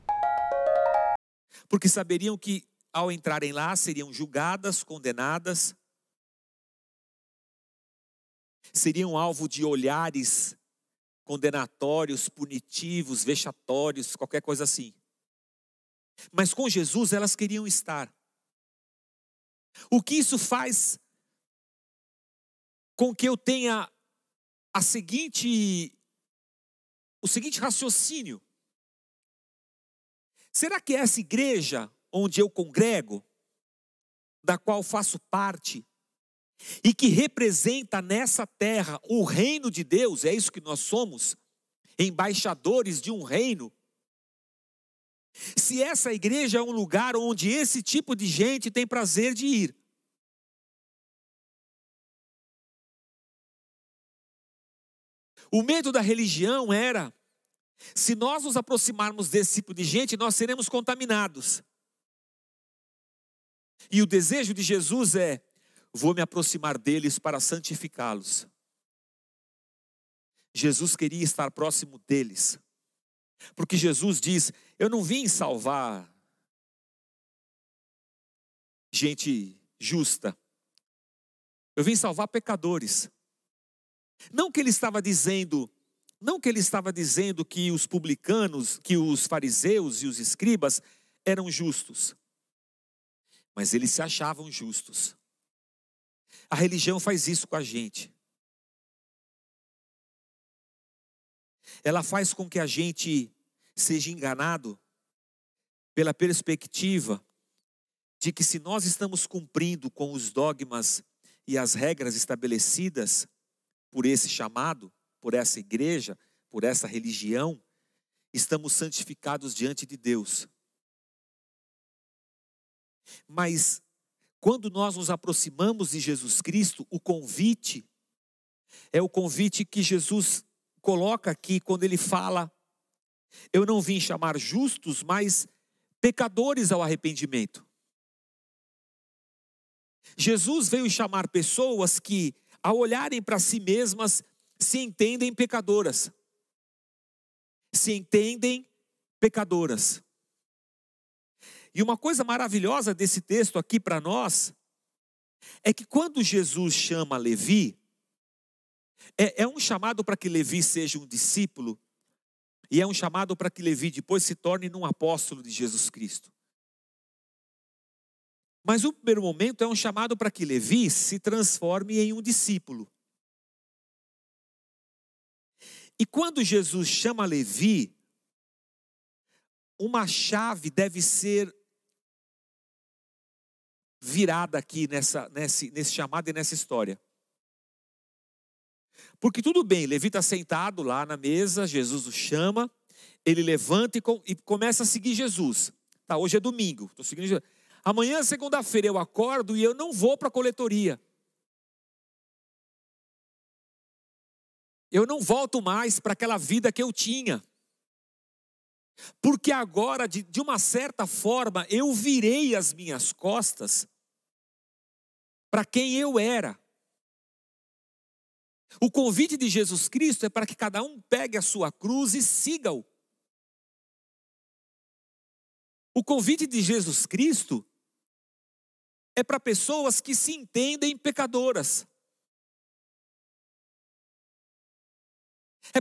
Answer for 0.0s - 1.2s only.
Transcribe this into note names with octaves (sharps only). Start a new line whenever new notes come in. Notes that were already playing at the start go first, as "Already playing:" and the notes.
G#5
F5
F5
C#5
D#5
F5
A#5
G#5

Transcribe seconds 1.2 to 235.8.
porque saberiam que ao entrarem lá seriam julgadas, condenadas, seriam alvo de olhares condenatórios, punitivos, vexatórios, qualquer coisa assim. Mas com Jesus elas queriam estar. O que isso faz com que eu tenha a seguinte o seguinte raciocínio. Será que essa igreja onde eu congrego, da qual faço parte, e que representa nessa terra o reino de Deus, é isso que nós somos, embaixadores de um reino. Se essa igreja é um lugar onde esse tipo de gente tem prazer de ir, o medo da religião era: se nós nos aproximarmos desse tipo de gente, nós seremos contaminados. E o desejo de Jesus é: vou me aproximar deles para santificá-los. Jesus queria estar próximo deles, porque Jesus diz: Eu não vim salvar gente justa, eu vim salvar pecadores. Não que ele estava dizendo, não que ele estava dizendo que os publicanos, que os fariseus e os escribas eram justos, mas eles se achavam justos. A religião faz isso com a gente. Ela faz com que a gente seja enganado pela perspectiva de que se nós estamos cumprindo com os dogmas e as regras estabelecidas por esse chamado, por essa igreja, por essa religião, estamos santificados diante de Deus. Mas quando nós nos aproximamos de Jesus Cristo, o convite é o convite que Jesus coloca aqui quando ele fala: Eu não vim chamar justos, mas pecadores ao arrependimento. Jesus veio chamar pessoas que, ao olharem para si mesmas, se entendem pecadoras. Se entendem pecadoras. E uma coisa maravilhosa desse texto aqui para nós é que quando Jesus chama Levi, é, é um chamado para que Levi seja um discípulo, e é um chamado para que Levi depois se torne um apóstolo de Jesus Cristo. Mas o primeiro momento é um chamado para que Levi se transforme em um discípulo. E quando Jesus chama Levi, uma chave deve ser virada aqui nessa, nesse, nesse chamado e nessa história. Porque tudo bem, Levi está sentado lá na mesa, Jesus o chama, ele levanta e, com, e começa a seguir Jesus. Tá, hoje é domingo, estou seguindo Jesus. Amanhã, segunda-feira, eu acordo e eu não vou para a coletoria. Eu não volto mais para aquela vida que eu tinha. Porque agora, de, de uma certa forma, eu virei as minhas costas para quem eu era. O convite de Jesus Cristo é para que cada um pegue a sua cruz e siga-o. O convite de Jesus Cristo é para pessoas que se entendem pecadoras. É